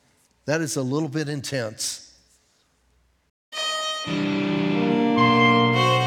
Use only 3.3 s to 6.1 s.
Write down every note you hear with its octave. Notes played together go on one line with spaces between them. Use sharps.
D#5
E3 G3 D4
A#3
B1 C6
F#4 C5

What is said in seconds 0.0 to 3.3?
that is a little bit intense.